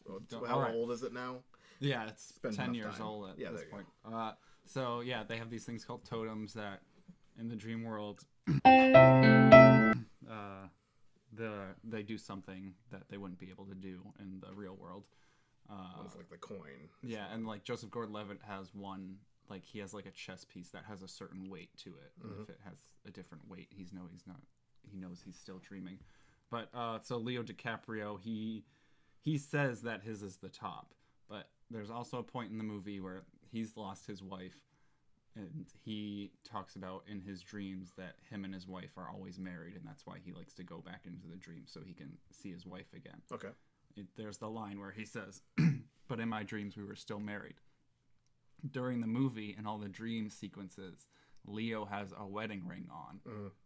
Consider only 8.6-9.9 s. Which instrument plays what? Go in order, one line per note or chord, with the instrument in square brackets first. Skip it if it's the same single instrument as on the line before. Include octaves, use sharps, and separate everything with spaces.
[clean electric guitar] C4 [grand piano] G5
[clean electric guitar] C3 [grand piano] E5
[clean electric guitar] A3
[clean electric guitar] C3 [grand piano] E5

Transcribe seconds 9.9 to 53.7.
uh, the they do something that they wouldn't be able to do in the real world. Uh, It's like the coin. Yeah, and like Joseph Gordon-Levitt has one, like he has like a chess piece that has a certain weight to it. And if it has a different weight, he's no, he's not. He knows he's still dreaming. But uh, so Leo DiCaprio, he he says that his is the top, but there's also a point in the movie where he's lost his wife, and he talks about in his dreams that him and his wife are always married, and that's why he likes to go back into the dream so he can see his wife again Okay. It, there's the line where he says, "But in my dreams, we were still married." During the movie and all the dream sequences, Leo has a wedding ring on, mm-hmm.